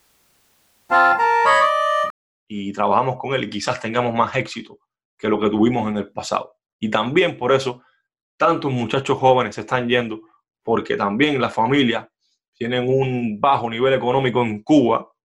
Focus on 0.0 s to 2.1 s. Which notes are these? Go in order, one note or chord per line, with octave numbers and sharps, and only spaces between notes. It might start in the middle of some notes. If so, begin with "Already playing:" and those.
C4 F4 F5 A5
A#4 A5 A#5
C#5 D#5 B5
D5 D#5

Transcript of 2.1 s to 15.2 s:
y trabajamos con él y quizás tengamos más éxito que lo que tuvimos en el pasado. Y también por eso tantos muchachos jóvenes se están yendo, porque también las familias tienen un bajo nivel económico en Cuba,